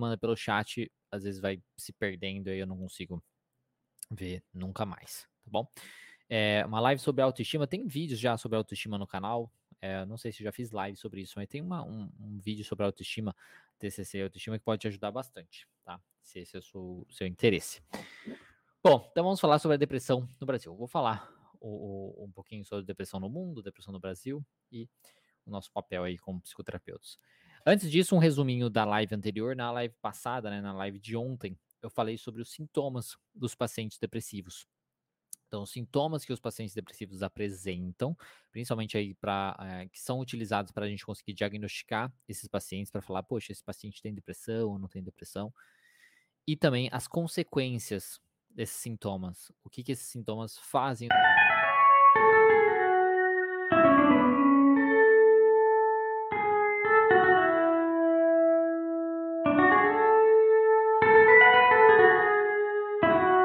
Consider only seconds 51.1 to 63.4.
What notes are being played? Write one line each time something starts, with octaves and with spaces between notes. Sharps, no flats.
F#5
A5
G#5
E5
C#5
A4
A4
G#4
F#4
E4
C#4
D4
B3
C#4
A4
G#4
A4
F#4
F#4
E4
D4
F#4
G#4
A4
A4
A4
B4
F#5
B4
A4
G#4
F#4
G#4
E4
F#4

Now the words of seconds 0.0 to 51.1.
manda pelo chat, às vezes vai se perdendo e eu não consigo ver nunca mais, tá bom? É, uma live sobre autoestima, tem vídeos já sobre autoestima no canal, é, não sei se já fiz live sobre isso, mas tem uma, um, um, vídeo sobre autoestima, TCC autoestima, que pode te ajudar bastante, tá? Se esse é o seu, seu interesse. Bom, então vamos falar sobre a depressão no Brasil. vou falar o, o, um pouquinho sobre depressão no mundo, depressão no Brasil e o nosso papel aí como psicoterapeutas. Antes disso, um resuminho da live anterior. Na live passada, né, na live de ontem, eu falei sobre os sintomas dos pacientes depressivos. Então, sintomas que os pacientes depressivos apresentam, principalmente aí para é, que são utilizados para a gente conseguir diagnosticar esses pacientes para falar, poxa, esse paciente tem depressão ou não tem depressão, e também as consequências desses sintomas, o que, que esses sintomas fazem